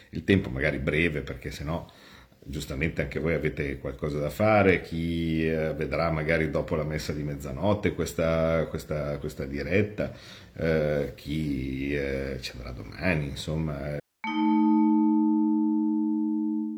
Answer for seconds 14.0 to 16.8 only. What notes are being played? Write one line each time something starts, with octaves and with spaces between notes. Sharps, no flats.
A3 D#4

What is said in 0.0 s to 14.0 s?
il tempo, magari breve, perché sennò giustamente anche voi avete qualcosa da fare, chi eh, vedrà magari dopo la messa di mezzanotte questa, questa, questa diretta, eh, chi eh, ci andrà domani, insomma,